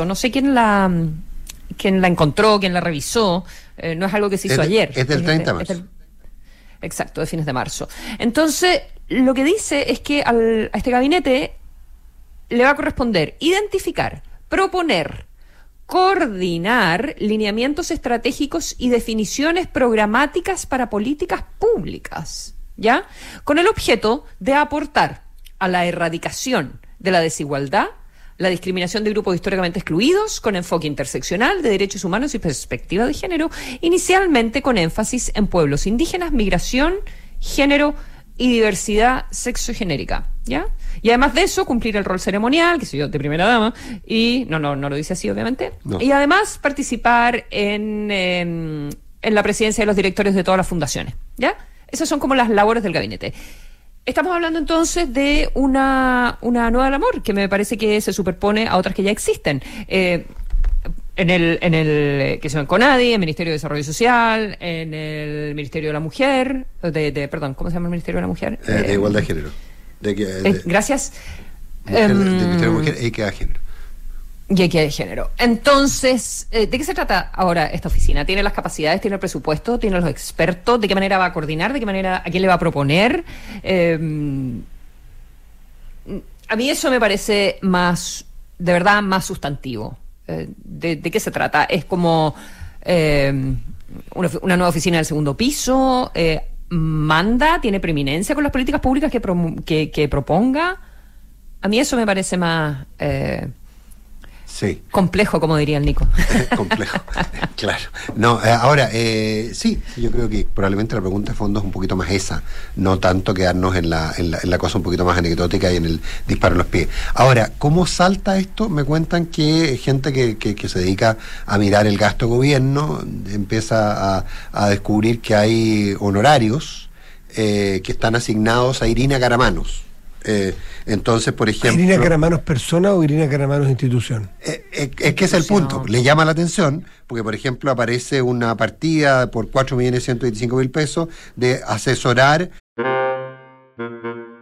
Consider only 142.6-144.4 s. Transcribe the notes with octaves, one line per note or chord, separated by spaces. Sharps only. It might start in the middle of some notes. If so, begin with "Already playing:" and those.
A#2
C3
A#2
A#2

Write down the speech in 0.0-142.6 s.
No sé quién la quién la encontró, quién la revisó. Eh, no es algo que se hizo ayer. Es del 30 de marzo. Exacto, de fines de marzo. Entonces, lo que dice es que al, a este gabinete le va a corresponder identificar, proponer, coordinar lineamientos estratégicos y definiciones programáticas para políticas públicas, ¿ya? Con el objeto de aportar a la erradicación de la desigualdad, la discriminación de grupos históricamente excluidos, con enfoque interseccional de derechos humanos y perspectiva de género, inicialmente con énfasis en pueblos indígenas, migración, género y diversidad sexogenérica, ¿ya? Y además de eso, cumplir el rol ceremonial, que soy yo, de primera dama, y, no, no, no lo dice así, obviamente, y además participar en, en, en la presidencia de los directores de todas las fundaciones, ¿ya? Esas son como las labores del gabinete. Estamos hablando entonces de una, una nueva labor que me parece que se superpone a otras que ya existen. Eh, en el, en el que se en CONADI, en el Ministerio de Desarrollo Social, en el Ministerio de la Mujer, de, perdón, ¿cómo se llama el Ministerio de la Mujer? Eh, de Igualdad de Género. Eh, gracias. Mujer, um, Ministerio de Mujer e de Género y equidad de género. Entonces, eh, ¿de qué se trata ahora esta oficina? ¿Tiene las capacidades, tiene el presupuesto, tiene los expertos? ¿De qué manera va a coordinar? ¿De qué manera, a quién le va a proponer? Eh, a mí eso me parece más, de verdad, más sustantivo. Eh, de, qué se trata? ¿Es como una, nueva oficina del segundo piso? ¿Manda? ¿Tiene preeminencia con las políticas públicas que proponga? A mí eso me parece más Sí. Complejo, como diría el Nico. Complejo, claro. No, eh, ahora, eh, sí, yo creo que probablemente la pregunta de fondo es un poquito más esa, no tanto quedarnos en la, en la, en la cosa un poquito más anecdótica y en el disparo en los pies. Ahora, ¿cómo salta esto? Me cuentan que gente que, que, que se dedica a mirar el gasto gobierno empieza a, a descubrir que hay honorarios eh, que están asignados a Irina Caramanos. Eh, entonces, por ejemplo... ¿Irina Caramanos persona o Irina Caramanos institución? Eh, eh, es que es el punto. Le llama la atención porque, por ejemplo, aparece una partida por 4.125.000 pesos de asesorar